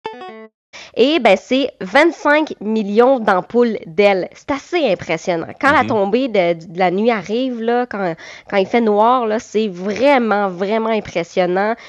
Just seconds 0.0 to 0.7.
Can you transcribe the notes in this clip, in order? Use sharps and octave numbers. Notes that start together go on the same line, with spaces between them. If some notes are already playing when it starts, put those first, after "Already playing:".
A4
B3
F#4
A3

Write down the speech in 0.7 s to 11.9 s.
Et ben, c'est 25 millions d'ampoules d'ailes. C'est assez impressionnant. Quand la mhm. tombée de, la nuit arrive, là, quand, quand il fait noir, là, c'est vraiment, vraiment impressionnant.